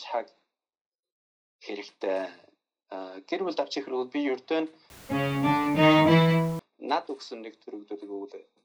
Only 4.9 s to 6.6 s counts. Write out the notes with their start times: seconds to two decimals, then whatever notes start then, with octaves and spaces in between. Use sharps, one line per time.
5.11 C#3 C#4
5.43 D3 D4
5.76 D#3 D#4
6.07 E3 E4